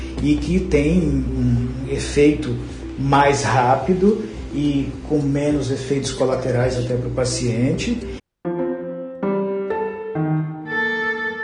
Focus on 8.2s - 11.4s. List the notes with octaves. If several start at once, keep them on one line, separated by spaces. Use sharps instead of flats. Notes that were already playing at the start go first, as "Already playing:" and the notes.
F3
C4
G3
A4
D#3
A#3 A4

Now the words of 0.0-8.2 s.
E que tem um efeito mais rápido e com menos efeitos colaterais até para o paciente